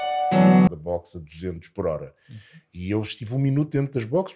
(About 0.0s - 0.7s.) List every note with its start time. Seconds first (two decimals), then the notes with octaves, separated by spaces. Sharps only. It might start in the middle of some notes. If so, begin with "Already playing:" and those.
Already playing: D5 F#5
0.31 E2 D3 F#3